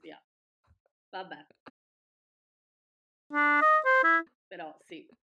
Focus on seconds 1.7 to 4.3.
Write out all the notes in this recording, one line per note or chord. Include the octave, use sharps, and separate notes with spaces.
D4
D#5
C5
E4